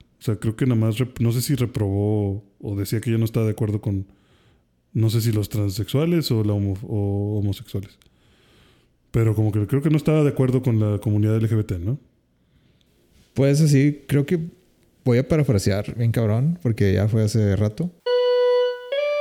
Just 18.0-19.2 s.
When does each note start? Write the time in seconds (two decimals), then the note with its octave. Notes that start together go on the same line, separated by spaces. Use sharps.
18.07 B4
18.92 C#5
18.98 D5